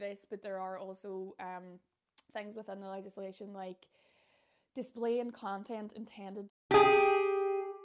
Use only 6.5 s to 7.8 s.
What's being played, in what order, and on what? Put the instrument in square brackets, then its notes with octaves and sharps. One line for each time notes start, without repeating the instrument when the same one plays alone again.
[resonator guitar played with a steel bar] G4 G#4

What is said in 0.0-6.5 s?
this, but there are also um, things within the legislation like displaying content intended